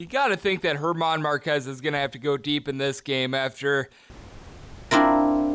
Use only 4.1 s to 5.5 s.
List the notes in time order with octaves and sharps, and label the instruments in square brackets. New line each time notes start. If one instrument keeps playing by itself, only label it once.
[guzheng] C4 D4 E4 F4 A#4